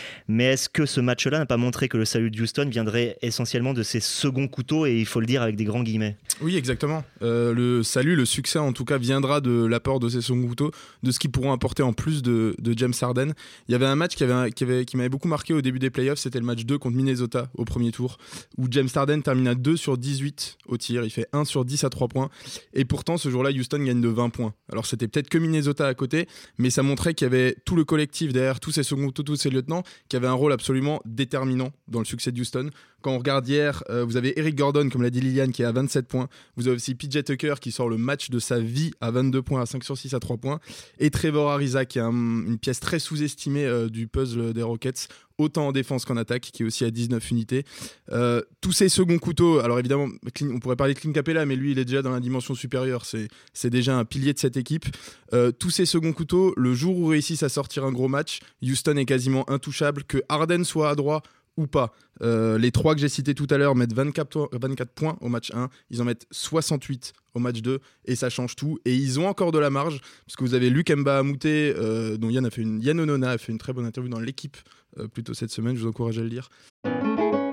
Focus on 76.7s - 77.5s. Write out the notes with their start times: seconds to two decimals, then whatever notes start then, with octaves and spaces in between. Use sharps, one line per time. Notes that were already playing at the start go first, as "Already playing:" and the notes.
76.84 A#2 E3 B3 C#4
77.01 A3 C#4
77.17 A3 E4 F#4 G#4
77.32 C#4 B4 C#5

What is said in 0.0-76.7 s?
Mais est-ce que ce match-là n'a pas montré que le salut de Houston viendrait essentiellement de ses seconds couteaux et il faut le dire avec des grands guillemets? Oui, exactement. Euh, le salut, le succès en tout cas viendra de l'apport de ces seconds couteaux, de ce qu'ils pourront apporter en plus de, James Harden. Il y avait un match qui m'avait beaucoup marqué au début des playoffs, c'était le match 2 contre Minnesota au premier tour, où James Harden termine à 2 sur 18 au tir, il fait 1 sur 10 à 3 points. Et pourtant, ce jour-là, Houston gagne de 20 points. Alors, c'était peut-être que Minnesota à côté, mais ça montrait qu'il y avait tout le collectif derrière, tous ces seconds, tous ces lieutenants, qui avaient un rôle absolument déterminant dans le succès de Houston. Quand on regarde hier, euh, vous avez Eric Gordon, comme l'a dit Liliane, qui est à 27 points. Vous avez aussi PJ Tucker qui sort le match de sa vie à 22 points, à 5 sur 6 à 3 points. Et Trevor Ariza, qui est une pièce très sous-estimée euh, du puzzle des Rockets, autant en défense qu'en attaque, qui est aussi à 19 unités. Euh, tous ces seconds couteaux, alors évidemment, on pourrait parler de Clint Capella, mais lui, il est déjà dans la dimension supérieure. C'est déjà un pilier de cette équipe. tous ces seconds couteaux, le jour où réussissent à sortir un gros match, Houston est quasiment intouchable. Que Harden soit à droit ou pas. Euh, les trois que j'ai cités tout à l'heure mettent 24, 24 points au match 1, ils en mettent 68 au match 2 et ça change tout. Et ils ont encore de la marge parce que vous avez Luc Mba euh, dont Yann a fait une, Yann Onona a fait une très bonne interview dans l'équipe plutôt cette semaine, je vous encourage à le lire,